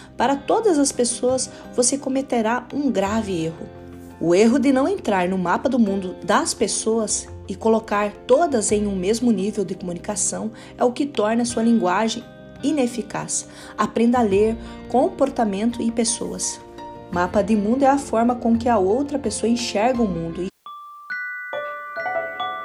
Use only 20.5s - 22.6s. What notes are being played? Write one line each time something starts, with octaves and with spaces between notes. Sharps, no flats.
D6
F#6 B6
D5 D6
E5 F#6 B6
F#5
E5
F#5 D6